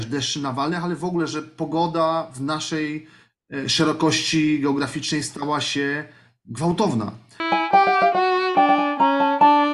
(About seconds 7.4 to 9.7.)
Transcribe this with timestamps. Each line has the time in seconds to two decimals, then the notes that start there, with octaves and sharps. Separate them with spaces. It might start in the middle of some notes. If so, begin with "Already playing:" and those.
Already playing: E4
7.52 G#5
7.73 G4 G5
7.87 F#5
8.02 F5
8.15 F#4 F#5
8.57 D4 G5
8.69 G5
8.78 G#5
8.99 C#4 A#5
9.20 A5
9.41 D4 A5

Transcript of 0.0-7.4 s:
deszczy nawalnych, ale w ogóle, że pogoda w naszej e, szerokości geograficznej stała się gwałtowna,